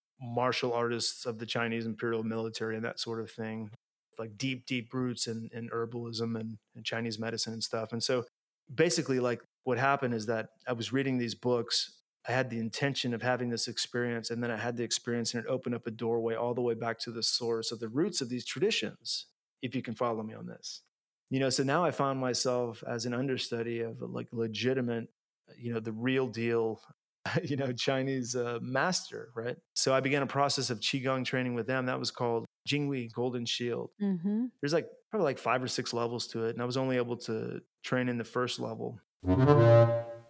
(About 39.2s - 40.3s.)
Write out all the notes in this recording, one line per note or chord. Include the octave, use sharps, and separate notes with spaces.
F#2
C3
D3
A#2